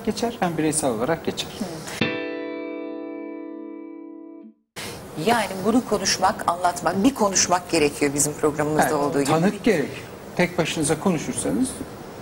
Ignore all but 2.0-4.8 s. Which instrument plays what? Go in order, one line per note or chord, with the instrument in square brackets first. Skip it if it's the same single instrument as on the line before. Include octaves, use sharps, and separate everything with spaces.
[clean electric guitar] A3 D4 E4 G4 A4 B4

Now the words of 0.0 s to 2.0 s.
geçer, hem bireysel olarak geçer.